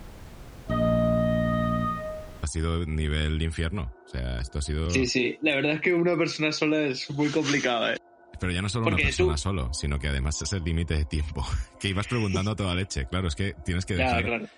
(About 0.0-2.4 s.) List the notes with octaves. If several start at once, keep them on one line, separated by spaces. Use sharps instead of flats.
A#1 D#5